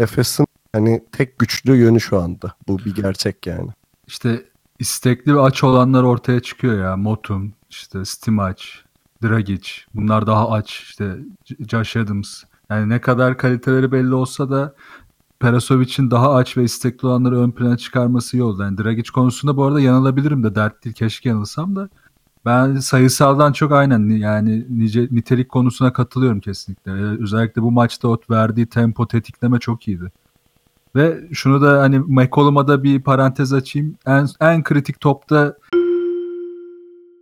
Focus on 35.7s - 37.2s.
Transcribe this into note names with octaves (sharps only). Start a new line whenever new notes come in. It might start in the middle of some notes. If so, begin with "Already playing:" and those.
F4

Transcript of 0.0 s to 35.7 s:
Efes'in hani tek güçlü yönü şu anda. Bu bir gerçek yani. İşte istekli ve aç olanlar ortaya çıkıyor ya. Motum, işte Stimac, Dragic. Bunlar daha aç. İşte Josh Adams. Yani ne kadar kaliteleri belli olsa da Perasovic'in daha aç ve istekli olanları ön plana çıkarması iyi oldu. Yani Dragic konusunda bu arada yanılabilirim de dert değil. Keşke yanılsam da. Ben sayısaldan çok aynen yani nice, nitelik konusuna katılıyorum kesinlikle. Ee, Özellikle bu maçta o verdiği tempo tetikleme çok iyiydi. Ve şunu da hani McCollum'a da bir parantez açayım. En, en kritik topta